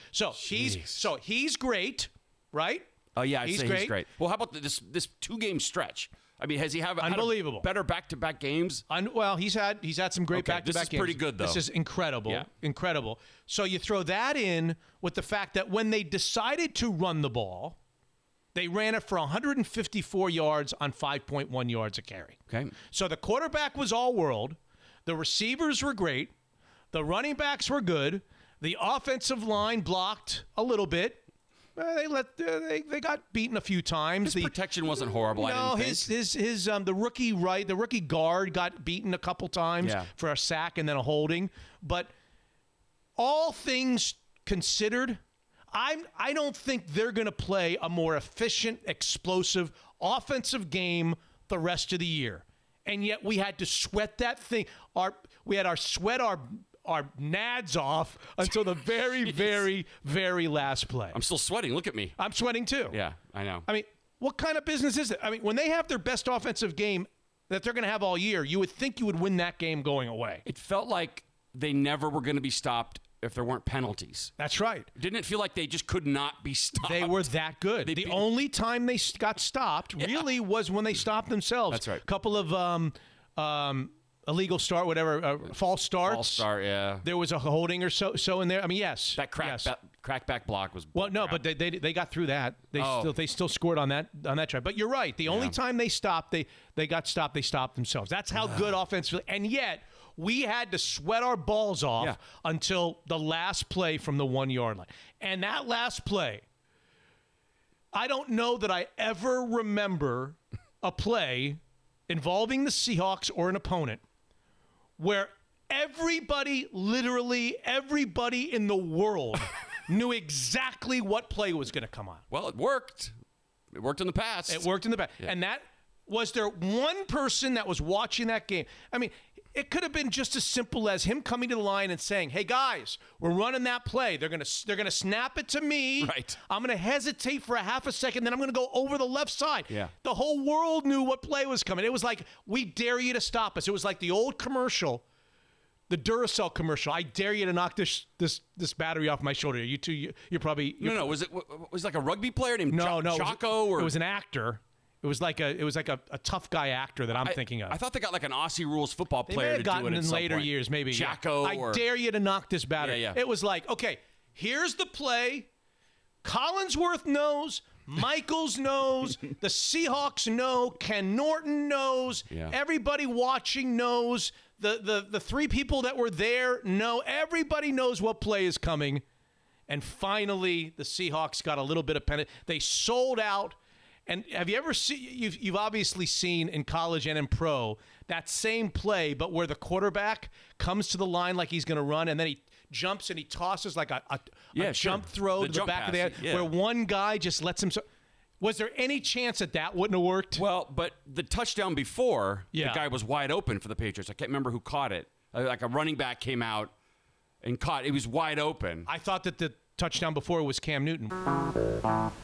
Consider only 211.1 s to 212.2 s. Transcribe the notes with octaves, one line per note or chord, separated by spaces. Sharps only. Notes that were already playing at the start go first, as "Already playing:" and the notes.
Already playing: F#3
C#3 E3
A1
A2 E3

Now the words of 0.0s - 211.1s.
So he's so he's great, right? Oh yeah, I'd He's say great. he's great. Well, how about this this two game stretch? I mean, has he have had Unbelievable. better back to back games? Un- well, he's had he's had some great back to this back is pretty good, though. This is incredible, Yeah. incredible. So you throw that in with the fact that when they decided to run the ball, they ran it for 154 yards on 5.1 yards a carry. Okay. So the quarterback was all world, the receivers were great, the running backs were good, the offensive line blocked a little bit. Uh, they let uh, they they got beaten a few times. His The- protection wasn't horrible. I no, didn't his think. his his um the rookie right the rookie guard got beaten a couple times Yeah. for a sack and then a holding, but all things considered, I'm I don't think they're going to play a more efficient, explosive offensive game the rest of the year. And yet we had to sweat that thing. Our we had our sweat our our nads off until the very very very last play. I'm still sweating. Look at me. I'm sweating too. Yeah, I know. I mean, what kind of business is it? I mean, when they have their best offensive game that they're going to have all year, you would think you would win that game going away. it felt like they never were going to be stopped if there weren't penalties. That's right. Didn't it feel like they just could not be stopped? They were that good. They the beat- only time they got stopped really was when they stopped themselves. That's right. A couple of um, um, illegal start, whatever, uh, false starts. False start, yeah. There was a holding or so, so in there. I mean, yes. That crack, yes. that crackback block was. Well, no, crap. but they, they they got through that. They Oh. still they still scored on that on that try. But you're right. The only time they stopped, they they got stopped. They stopped themselves. That's how good offensively. And yet we had to sweat our balls off Yeah. until the last play from the one yard line. And that last play, I don't know that I ever remember a play involving the Seahawks or an opponent where everybody, literally everybody in the world, knew exactly what play was going to come on. well, it worked. It worked in the past. It worked in the back. And that was there one person that was watching that game. I mean, it could have been just as simple as him coming to the line and saying, "Hey guys, we're running that play. They're going to they're to snap it to me. Right. I'm going to hesitate for a half a second, then I'm going to go over the left side." Yeah. The whole world knew what play was coming. It was like, "We dare you to stop us." It was like the old commercial the Duracell commercial. I dare you to knock this this this battery off my shoulder. You two, you, you're probably you're no, no. Was it was it like a rugby player named no, Jo- no. it was- or it was an actor. It was like a it was like a, a tough guy actor that I'm I- thinking of. I thought they got like an Aussie rules football they player may to have do gotten it in later point. years, maybe. yeah. Jacko I or dare you to knock this battery. Yeah, yeah. It was like, okay, here's the play. Collinsworth knows. Michaels knows. the Seahawks know. Ken Norton knows. Yeah. Everybody watching knows. The, the the three people that were there know. Everybody knows what play is coming. And finally, the Seahawks got a little bit of pennant. They sold out. And have you ever seen? You've, you've obviously seen in college and in pro that same play, but where the quarterback comes to the line like he's going to run, and then he jumps and he tosses like a, a, Yeah, a jump throw The to the jump back of the head, yeah. where one guy just lets him. Was there any chance that that wouldn't have worked? Well, but the touchdown before, Yeah. the guy was wide open for the Patriots. I can't remember who caught it. Uh, Like a running back came out and caught. It was wide open. I thought that the touchdown before was Cam Newton.